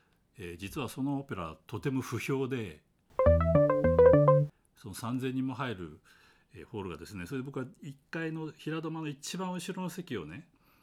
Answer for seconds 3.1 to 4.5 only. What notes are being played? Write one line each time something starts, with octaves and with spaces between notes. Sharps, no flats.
C5
E2 D5
E5
D3 D5
C5
E2 C5
B4
C5
D3 D5
C5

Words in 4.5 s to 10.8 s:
その3,000人も入る、えー、ホールがですねそれで僕は1階の平戸間の一番後ろの席をね、